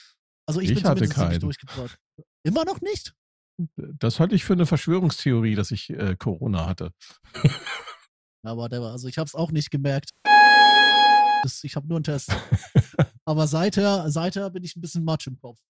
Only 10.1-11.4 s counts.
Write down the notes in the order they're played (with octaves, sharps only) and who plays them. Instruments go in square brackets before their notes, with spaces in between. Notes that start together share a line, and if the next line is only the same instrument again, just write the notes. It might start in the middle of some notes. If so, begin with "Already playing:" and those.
[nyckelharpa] G#5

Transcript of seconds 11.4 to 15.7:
Das, ich habe nur einen Test. Aber seither, seither bin ich ein bisschen matsch im Kopf.